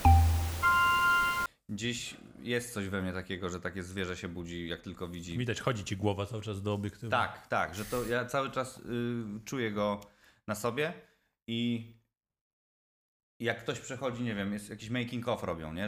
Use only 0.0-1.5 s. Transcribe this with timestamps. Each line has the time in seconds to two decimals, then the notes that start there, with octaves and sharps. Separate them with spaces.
0.05 E2 G5
0.62 C6 F6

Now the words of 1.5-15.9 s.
gdzieś jest coś we mnie takiego, że takie zwierzę się budzi, jak tylko widzi Widać, chodzi ci głowa cały czas do obiektywu. Tak, tak, że to ja cały czas y, czuję go na sobie i jak ktoś przechodzi, nie wiem, jest jakiś making of robią, nie?